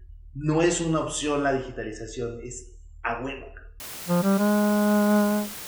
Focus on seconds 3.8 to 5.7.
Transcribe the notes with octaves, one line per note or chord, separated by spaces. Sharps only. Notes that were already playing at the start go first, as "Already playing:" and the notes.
F3
G3
G#3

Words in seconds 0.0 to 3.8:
no es una opción la digitalización, es a huevo.